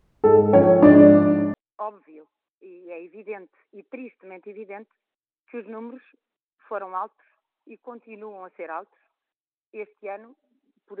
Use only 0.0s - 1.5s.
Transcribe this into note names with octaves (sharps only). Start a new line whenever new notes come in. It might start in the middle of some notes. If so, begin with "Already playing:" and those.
G#2 A4
F3 C#4 C#5
G#2 D4 D5